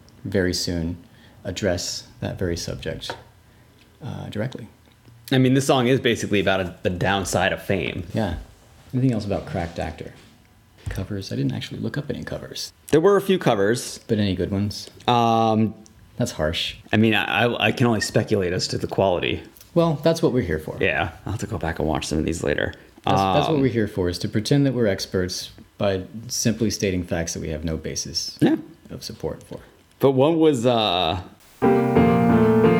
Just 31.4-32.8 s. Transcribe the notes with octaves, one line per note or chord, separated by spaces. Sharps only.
C3 G3 A#3 G4
A#2 F3 A#3
A#2 A3
F3 A#3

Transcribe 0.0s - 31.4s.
very soon address that very subject uh, directly. I mean, this song is basically about a, the downside of fame. Yeah. Anything else about Cracked Actor? Covers? I didn't actually look up any covers, There were a few covers. but any good ones? Um, That's harsh. I mean, I, I can only speculate as to the quality. Well, that's what we're here for. Yeah, I'll have to go back and watch some of these later. That's, that's what Um, we're here for, is to pretend that we're experts by simply stating facts that we have no basis Yeah. of support for. But one was uh,